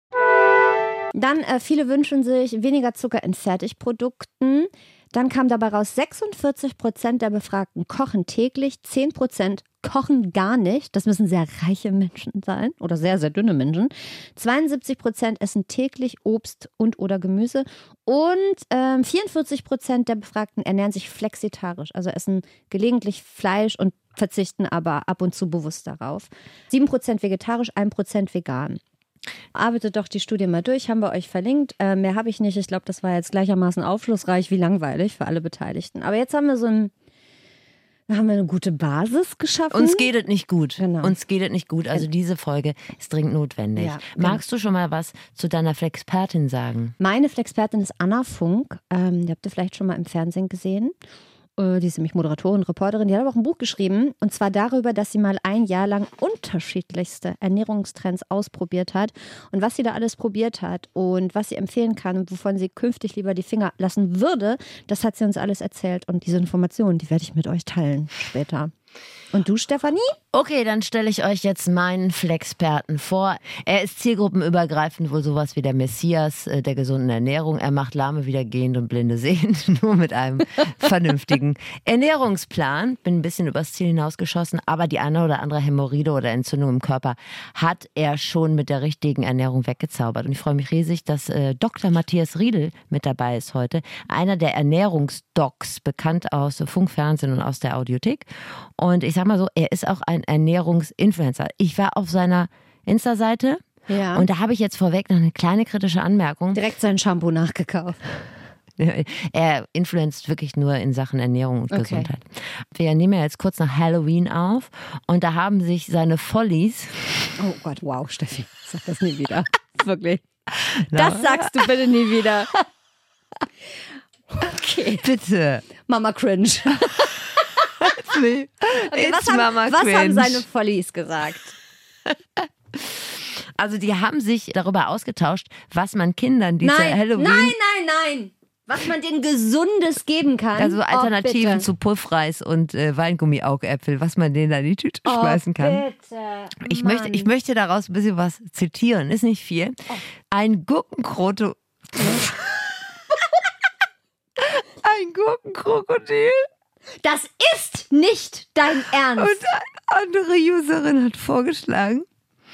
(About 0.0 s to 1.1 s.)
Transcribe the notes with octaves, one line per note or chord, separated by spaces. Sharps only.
G4 A4 B4 E5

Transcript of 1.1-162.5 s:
Dann äh, viele wünschen sich weniger Zucker in Fertigprodukten. Dann kam dabei raus, 46 Prozent der Befragten kochen täglich, 10 Prozent kochen gar nicht. Das müssen sehr reiche Menschen sein oder sehr, sehr dünne Menschen. 72 Prozent essen täglich Obst und oder Gemüse. Und ähm, 44 Prozent der Befragten ernähren sich flexitarisch, also essen gelegentlich Fleisch und verzichten aber ab und zu bewusst darauf. 7 Prozent vegetarisch, 1 Prozent vegan. Arbeitet doch die Studie mal durch, haben wir euch verlinkt. Äh, mehr habe ich nicht. Ich glaube, das war jetzt gleichermaßen aufschlussreich wie langweilig für alle Beteiligten. Aber jetzt haben wir so ein, haben wir eine gute Basis geschaffen. uns geht es nicht gut. Genau. Uns geht es nicht gut. Also diese Folge ist dringend notwendig. Ja, genau. Magst du schon mal was zu deiner Flexpertin sagen? Meine Flexpertin ist Anna Funk. Ähm, die habt ihr vielleicht schon mal im Fernsehen gesehen. Äh, Die ist nämlich Moderatorin, Reporterin. Die hat aber auch ein Buch geschrieben. Und zwar darüber, dass sie mal ein Jahr lang unterschiedlichste Ernährungstrends ausprobiert hat. Und was sie da alles probiert hat und was sie empfehlen kann und wovon sie künftig lieber die Finger lassen würde, das hat sie uns alles erzählt. Und diese Informationen, die werde ich mit euch teilen später. Und du, Stefanie? Okay, dann stelle ich euch jetzt meinen Flexperten vor. Er ist zielgruppenübergreifend wohl sowas wie der Messias äh, der gesunden Ernährung. Er macht Lahme wieder gehend und Blinde sehend, nur mit einem vernünftigen Ernährungsplan. Bin ein bisschen übers Ziel hinausgeschossen, aber die eine oder andere Hämorrhoide oder Entzündung im Körper hat er schon mit der richtigen Ernährung weggezaubert. Und ich freue mich riesig, dass äh, Dr. Matthias Riedel mit dabei ist heute. Einer der Ernährungsdocs, bekannt aus Funk, Fernsehen und aus der Audiothek. Und ich sag mal so, er ist auch ein Ernährungsinfluencer. Ich war auf seiner Insta-Seite Ja. und da habe ich jetzt vorweg noch eine kleine kritische Anmerkung. Direkt sein Shampoo nachgekauft. Er influenzt wirklich nur in Sachen Ernährung und Okay. Gesundheit. Wir nehmen ja jetzt kurz nach Halloween auf und da haben sich seine Follies, Oh Gott, wow, Steffi. Sag das nie wieder. Wirklich. Das sagst du bitte nie wieder. Okay. Bitte. Mama cringe. Okay, It's was, haben, Mama was haben seine Follies gesagt? Also die haben sich darüber ausgetauscht, was man Kindern diese Nein, Halloween... nein, nein, nein. Was man denen Gesundes geben kann. Also Alternativen oh, zu Puffreis und äh, Weingummi-Augäpfel, was man denen da in die Tüte oh, schmeißen kann. Bitte. Ich Mann. möchte, ich möchte daraus ein bisschen was zitieren, ist nicht viel. Oh. Ein Gurkenkroto. ein Gurkenkrokodil Das ist nicht dein Ernst. und eine andere Userin hat vorgeschlagen,